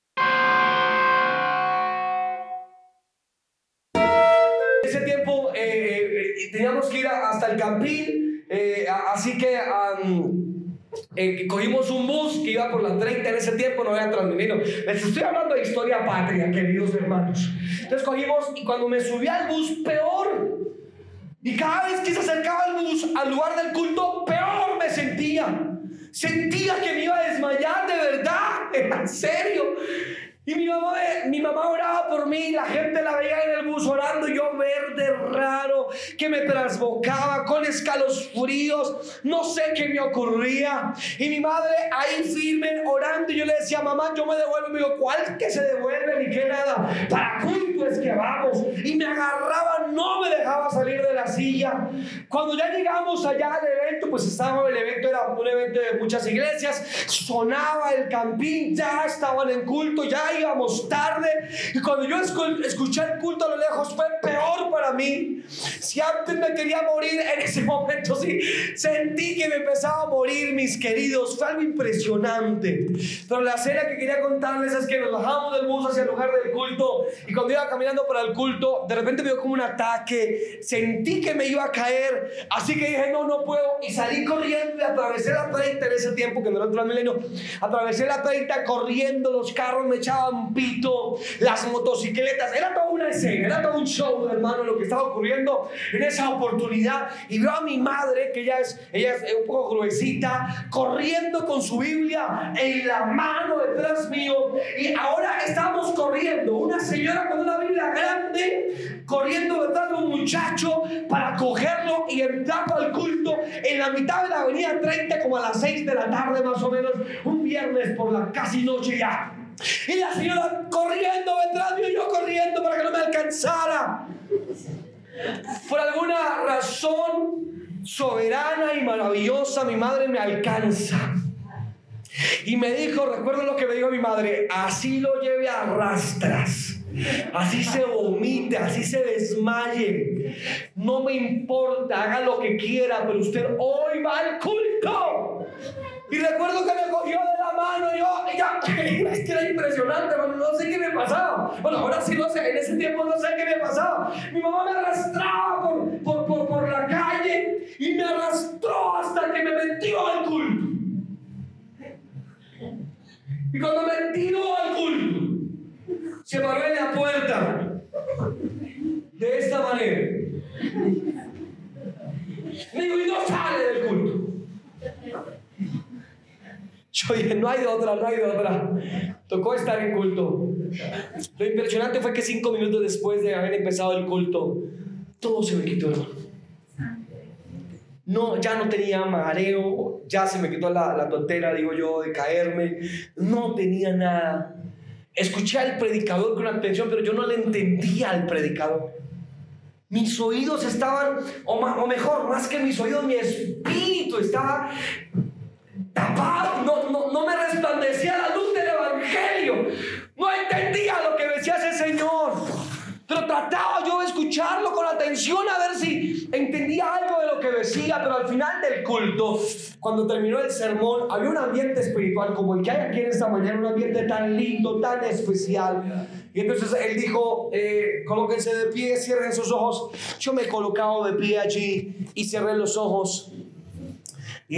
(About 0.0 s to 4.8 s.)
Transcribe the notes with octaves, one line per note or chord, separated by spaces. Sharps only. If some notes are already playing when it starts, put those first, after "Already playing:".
F#4 C5
A#4 E5
C5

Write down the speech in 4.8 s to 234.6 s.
ese tiempo eh, eh, teníamos que ir hasta el Campín, eh, así que cogimos un bus que iba por la 30 en ese tiempo, no había transmitido. Les estoy hablando de historia patria, queridos hermanos. Entonces cogimos y cuando me subí al bus, peor. Y cada vez que se acercaba el bus al lugar del culto, peor me sentía. Sentía que me iba a desmayar de verdad, en serio. Y mi mamá, mi mamá oraba por mí, la gente la veía en el bus orando, yo verde raro, que me trasbocaba con escalofríos, no sé qué me ocurría. Y mi madre ahí firme orando, y yo le decía, mamá, yo me devuelvo. Me digo, ¿cuál que se devuelve? Ni qué nada. Para culto es que vamos. Y me agarraba, no me dejaba salir de la silla. Cuando ya llegamos allá al evento, pues estaba, el evento era un evento de muchas iglesias, sonaba el campín, ya estaban en culto, ya íbamos tarde. Y cuando yo escuché el culto a lo lejos fue peor para mí. Si antes me quería morir, en ese momento sí, sentí que me empezaba a morir, mis queridos. Fue algo impresionante. Pero la escena que quería contarles es que nos bajamos del bus hacia el lugar del culto. Y cuando iba caminando para el culto, de repente me dio como un ataque. Sentí que me iba a caer. Así que dije, no, no puedo. Y salí corriendo y atravesé la 30 en ese tiempo, que no era el milenio. Atravesé la 30 corriendo, los carros me echaban pito, las motocicletas, era toda una escena, era todo un show, hermano, lo que estaba ocurriendo en esa oportunidad. Y veo a mi madre, que ella es, ella es un poco gruesita, corriendo con su Biblia en la mano detrás mío. Y ahora estamos corriendo, una señora con una Biblia grande, corriendo detrás de un muchacho para cogerlo y entrar al culto en la mitad de la avenida 30, como a las 6 de la tarde más o menos, un viernes por la casi noche ya. Y la señora corriendo detrás mío yo corriendo para que no me alcanzara. Por alguna razón soberana y maravillosa, mi madre me alcanza. Y me dijo, recuerdo lo que me dijo mi madre, así lo lleve a rastras. Así se vomite, así se desmaye. No me importa, haga lo que quiera, pero usted hoy va al culto. Y recuerdo que me cogió de la mano y yo, ella, es que era impresionante, no sé qué me pasaba. Bueno, ahora sí no sé, en ese tiempo no sé qué me pasaba. Mi mamá me arrastraba por, por, por, por la calle y me arrastró hasta que me metió al culto. Y cuando me tiró al culto, se paró en la puerta de esta manera. Me dijo, y no sale del culto. Yo dije, no hay de otra, no hay de otra. Tocó estar en culto. Lo impresionante fue que cinco minutos después de haber empezado el culto, todo se me quitó. No, ya no tenía mareo, ya se me quitó la, la tontera, digo yo, de caerme. No tenía nada. Escuché al predicador con atención, pero yo no le entendía al predicador. Mis oídos estaban, o, o mejor, más que mis oídos, mi espíritu estaba tapado, no, no, no me resplandecía la luz del Evangelio. No entendía lo que decía ese Señor. Pero trataba yo de escucharlo con atención a ver si entendía algo de lo que decía pero al final del culto, cuando terminó el sermón, había un ambiente espiritual como el que hay aquí en esta mañana, un ambiente tan lindo, tan especial. Y entonces él dijo, eh, colóquense de pie, cierren sus ojos. Yo me he colocado de pie allí y cerré los ojos. Y